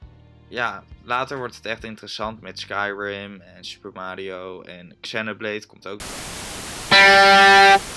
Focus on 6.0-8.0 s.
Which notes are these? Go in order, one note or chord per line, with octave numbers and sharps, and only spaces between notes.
G3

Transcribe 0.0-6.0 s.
ja, later wordt het echt interessant met Skyrim en Super Mario en Xenoblade komt ook